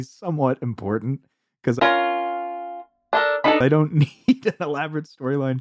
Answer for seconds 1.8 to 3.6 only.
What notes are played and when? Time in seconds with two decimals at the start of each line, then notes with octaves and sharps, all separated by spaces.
1.81 C#4 F4 A#4
3.13 D4 A4 A#4
3.44 D4 D#4 A4 B4 B5